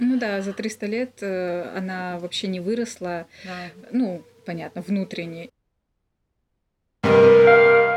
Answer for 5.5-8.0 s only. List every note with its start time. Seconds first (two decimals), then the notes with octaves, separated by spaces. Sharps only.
7.04 G2 C3 A#4 D#5
7.47 F5